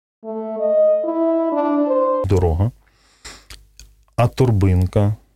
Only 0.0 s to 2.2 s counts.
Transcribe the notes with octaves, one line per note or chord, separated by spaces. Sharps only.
A3
D#5
E4
D4
C5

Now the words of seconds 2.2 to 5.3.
дорога. А торбинка